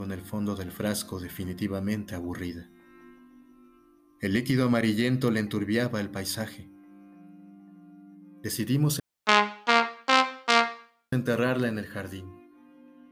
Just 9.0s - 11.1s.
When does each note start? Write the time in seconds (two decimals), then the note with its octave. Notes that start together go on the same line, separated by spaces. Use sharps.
9.28 G#3
9.68 A#3
10.09 C4
10.48 A#3